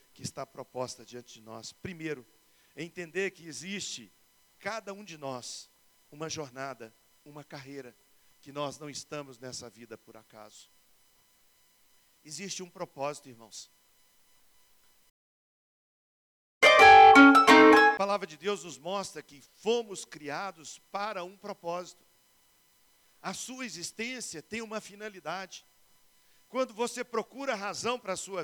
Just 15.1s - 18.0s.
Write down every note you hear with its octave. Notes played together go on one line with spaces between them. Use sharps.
C5 D5 D#5 D6
G4 A4 G#5
C#4
E6
A3 C4 D#4
G#5 E6